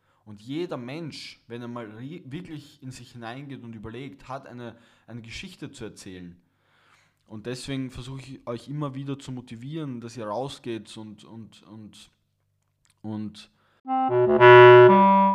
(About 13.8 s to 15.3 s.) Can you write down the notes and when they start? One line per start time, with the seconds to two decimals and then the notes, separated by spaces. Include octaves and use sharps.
13.88 C4
14.09 B2
14.27 D2
14.39 B2
14.89 G3